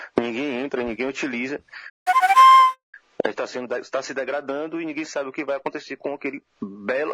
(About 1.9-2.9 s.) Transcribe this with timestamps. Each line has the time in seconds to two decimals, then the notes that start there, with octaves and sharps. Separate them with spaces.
2.07 F#5
2.14 C6
2.21 F#5
2.28 G5
2.35 C6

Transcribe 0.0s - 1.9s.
Ninguém entra, ninguém utiliza.